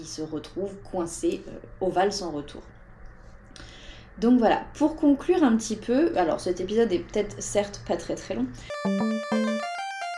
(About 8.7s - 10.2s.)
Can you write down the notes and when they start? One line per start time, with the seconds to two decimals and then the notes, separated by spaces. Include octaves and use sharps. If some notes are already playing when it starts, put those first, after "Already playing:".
Already playing: D5
8.85 G3
9.00 A3
9.32 A3 C5
9.47 D5
9.63 F5
9.78 G5
10.02 F5